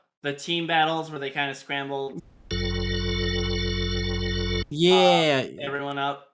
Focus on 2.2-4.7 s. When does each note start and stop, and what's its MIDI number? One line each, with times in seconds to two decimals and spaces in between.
2.51 4.62 31
2.51 4.62 42
2.51 4.62 54
2.51 4.62 65
2.51 4.62 69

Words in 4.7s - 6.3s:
Yeah, uh, everyone up.